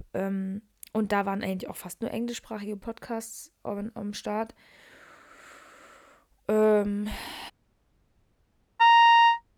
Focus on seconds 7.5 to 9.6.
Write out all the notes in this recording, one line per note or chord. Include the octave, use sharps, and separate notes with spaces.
A#5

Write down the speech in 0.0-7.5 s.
Ähm, und da waren eigentlich auch fast nur englischsprachige Podcasts am, Start. Ähm,